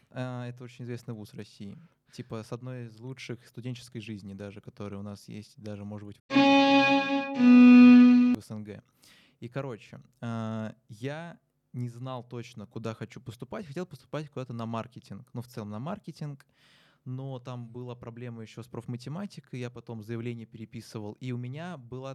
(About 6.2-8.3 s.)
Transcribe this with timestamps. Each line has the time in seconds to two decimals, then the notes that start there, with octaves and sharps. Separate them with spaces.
6.31 C#4
7.36 B3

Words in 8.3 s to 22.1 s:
в СНГ. И, короче, а, я не знал точно, куда хочу поступать. Хотел поступать куда-то на маркетинг. Ну, в целом на маркетинг но там была проблема еще с профматематикой, я потом заявление переписывал, и у меня была